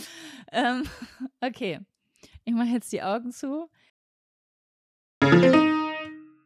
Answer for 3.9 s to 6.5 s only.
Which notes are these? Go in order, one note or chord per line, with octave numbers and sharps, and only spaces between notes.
C#3
F3
C4
D#4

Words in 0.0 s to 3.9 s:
ähm, okay, ich mache jetzt die Augen zu,